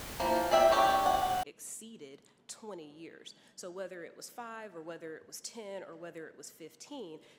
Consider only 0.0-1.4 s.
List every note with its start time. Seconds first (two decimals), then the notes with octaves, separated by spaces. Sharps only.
0.20 E3 F3 A#3
0.51 G#4 D5 E5 G5
0.71 D4 G4 C#5
1.06 F#5